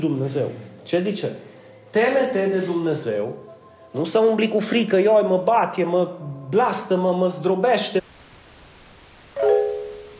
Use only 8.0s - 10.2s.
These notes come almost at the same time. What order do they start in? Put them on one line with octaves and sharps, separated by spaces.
C#5 E5 G#4 G5 B4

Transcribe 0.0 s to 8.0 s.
Dumnezeu. Ce zice? Temete de Dumnezeu, nu să umbli cu frică, eu mă bate, mă blastă, mă, mă zdrobește,